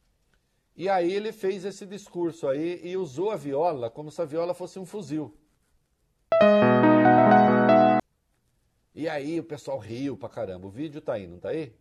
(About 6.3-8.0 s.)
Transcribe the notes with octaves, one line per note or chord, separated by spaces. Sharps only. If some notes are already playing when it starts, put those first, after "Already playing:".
E5
G#3 D#5
B2
D#4
B2 F#5
E5
G#3 F#5
B2
D#4 E5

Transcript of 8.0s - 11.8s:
E aí o pessoal riu pra caramba. O vídeo tá aí, não tá aí?